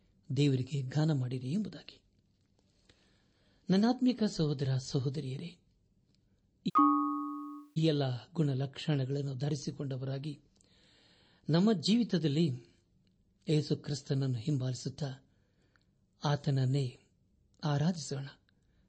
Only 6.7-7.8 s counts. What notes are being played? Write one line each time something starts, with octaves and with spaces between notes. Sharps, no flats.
D4 C#6 D#6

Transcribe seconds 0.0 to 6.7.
ದೇವರಿಗೆ ಗಾನ ಮಾಡಿರಿ ಎಂಬುದಾಗಿ. ನನ್ನಾತ್ಮಿಕ ಸಹೋದರ ಸಹೋದರಿಯರೇ ಈ